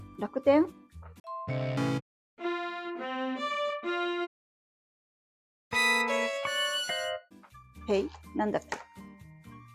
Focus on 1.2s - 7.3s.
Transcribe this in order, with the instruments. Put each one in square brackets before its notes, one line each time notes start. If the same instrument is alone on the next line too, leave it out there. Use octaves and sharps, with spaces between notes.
[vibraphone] E5 C6
[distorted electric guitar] C2 [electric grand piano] D3 C4 C#7 [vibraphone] C5 D#5 E5
[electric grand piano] A2 E3 [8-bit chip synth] C#4 [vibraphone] B4
[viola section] F4
C4
D5
F4
[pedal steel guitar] A#3 A4 B4 [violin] D#6 B6
[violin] C#5 E5
[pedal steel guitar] D5 C#6 [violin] F#6
[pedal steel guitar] C5 D#5 F5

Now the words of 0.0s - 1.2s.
楽天？